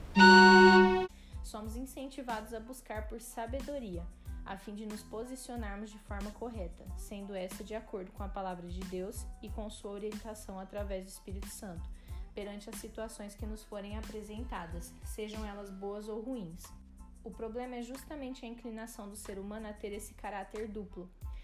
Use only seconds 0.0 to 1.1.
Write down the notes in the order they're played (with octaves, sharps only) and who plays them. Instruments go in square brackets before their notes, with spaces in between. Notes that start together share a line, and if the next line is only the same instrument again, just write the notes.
[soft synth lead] G3 [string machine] F#4 [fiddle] A#5 F#6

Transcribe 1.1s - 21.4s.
somos incentivados a buscar por sabedoria a fim de nos posicionarmos de forma correta, sendo essa de acordo com a palavra de Deus e com sua orientação através do Espírito Santo, perante as situações que nos forem apresentadas, sejam elas boas ou ruins. O problema é justamente a inclinação do ser humano a ter esse caráter duplo.